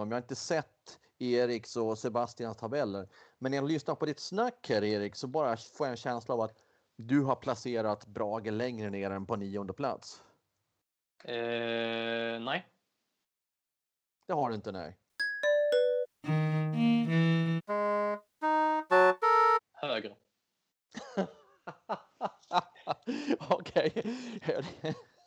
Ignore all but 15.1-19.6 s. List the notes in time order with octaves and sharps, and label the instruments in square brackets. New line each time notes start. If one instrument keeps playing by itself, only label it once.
[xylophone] G#6
D5
B4
[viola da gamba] D#3
A#3
E3
[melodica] G#3
D#4
F#3 F#4 A5
A4 A#4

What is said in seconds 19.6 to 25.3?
Högre. Okej.